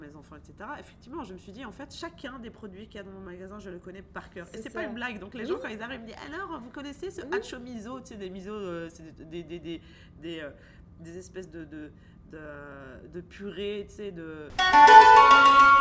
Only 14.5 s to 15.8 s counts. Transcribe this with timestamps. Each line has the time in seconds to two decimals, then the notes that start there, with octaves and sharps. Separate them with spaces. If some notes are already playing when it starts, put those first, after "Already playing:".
14.59 F#4
14.73 D4
14.87 A4 B4
15.01 A4
15.16 C#4
15.31 C#4
15.45 C#4
15.59 C#4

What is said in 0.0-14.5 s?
à mes enfants, etc., effectivement, je me suis dit, en fait, chacun des produits qu'il y a dans mon magasin, je le connais par cœur. Et C'est pas une blague. Donc, les Oui. gens, quand ils arrivent, ils me disent, alors, vous connaissez ce Oui. hacho miso? Tu sais, des miso, euh, c'est des, des, des, des, euh, des espèces de, de, de, de purée, tu sais, de.